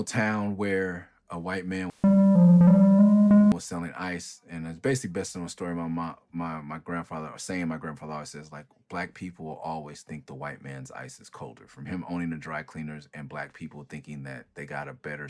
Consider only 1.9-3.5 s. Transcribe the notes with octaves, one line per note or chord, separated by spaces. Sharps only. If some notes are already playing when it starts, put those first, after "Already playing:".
G3
F3
F3
G3
G#3
G#3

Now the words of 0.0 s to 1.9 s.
town where a white man